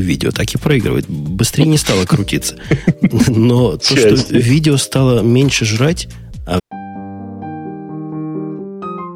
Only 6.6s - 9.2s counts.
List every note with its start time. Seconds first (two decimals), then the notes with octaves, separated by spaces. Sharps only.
6.71 G2 G5
6.96 G2
7.19 A#3
7.42 D#3 G5
7.65 G3
7.89 D#3
8.12 D#3
8.35 G3
8.59 G3
8.82 F3 D#6
8.98 C6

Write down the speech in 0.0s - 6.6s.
видео, так и проигрывает. Быстрее не стало крутиться. Но то, что видео стало меньше жрать, а